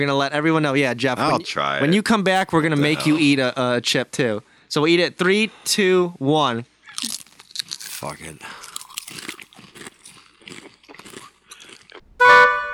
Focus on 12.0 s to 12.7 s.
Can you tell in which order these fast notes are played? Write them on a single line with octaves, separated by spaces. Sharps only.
B4 C#6 D5